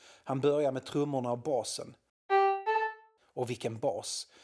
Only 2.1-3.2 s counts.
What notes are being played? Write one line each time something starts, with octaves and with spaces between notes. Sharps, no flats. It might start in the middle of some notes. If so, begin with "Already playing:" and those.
G4
A4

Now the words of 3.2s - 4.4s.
Och vilken bas!